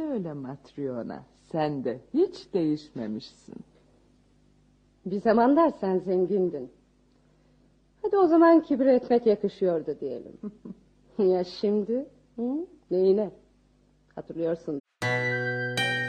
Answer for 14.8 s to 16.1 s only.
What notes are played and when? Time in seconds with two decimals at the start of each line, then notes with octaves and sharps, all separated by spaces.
15.02 B2 B6
15.31 G6
15.77 G5 A#6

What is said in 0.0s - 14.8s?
öyle Matryona. Sen de hiç değişmemişsin. Bir zamanlar sen zengindin. Hadi o zaman kibir etmek yakışıyordu diyelim. ya şimdi? Hı? Neyine? Hatırlıyorsun